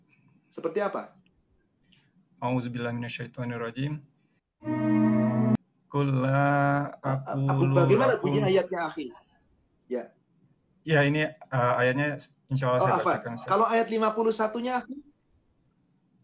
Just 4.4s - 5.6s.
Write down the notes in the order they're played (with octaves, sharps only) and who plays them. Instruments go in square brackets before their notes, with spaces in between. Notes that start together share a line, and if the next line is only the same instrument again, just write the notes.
[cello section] B2 A3 D#4